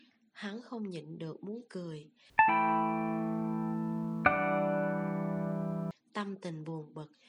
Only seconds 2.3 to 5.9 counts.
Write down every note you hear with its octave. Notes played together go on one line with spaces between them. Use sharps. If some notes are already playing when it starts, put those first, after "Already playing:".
A5
E3 A3 E4 G5 B5
E3 G3 D4 D5 F#5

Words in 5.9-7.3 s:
tâm tình buồn bực,